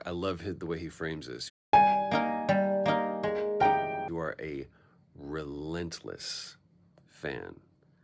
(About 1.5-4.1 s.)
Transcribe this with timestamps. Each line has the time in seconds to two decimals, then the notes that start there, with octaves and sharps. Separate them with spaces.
1.73 G3 G#5
2.11 A#3 D#4 A#4
2.49 G3
2.86 A#3 D#4 A#4
3.23 G#3
3.60 D#4 G4 A#4 G5